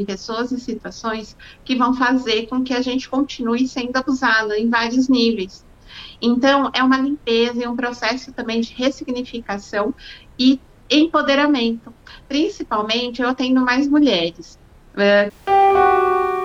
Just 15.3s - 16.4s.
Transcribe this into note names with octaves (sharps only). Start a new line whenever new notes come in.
G4
G4
F#4